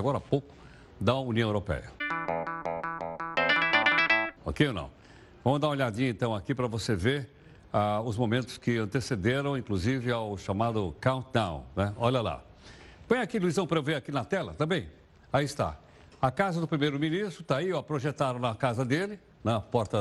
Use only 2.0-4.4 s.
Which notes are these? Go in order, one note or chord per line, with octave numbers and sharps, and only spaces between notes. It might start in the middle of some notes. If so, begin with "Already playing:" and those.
Already playing: D4 D5
E3
E2
E3
E2
E3
E2
E3
E2 C4 C5
D4 D5
E3
E4 E5
A2 D4 D5
D4 D5
E3
E4 E5
A2 E4 E5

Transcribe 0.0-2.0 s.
agora há pouco, da União Europeia.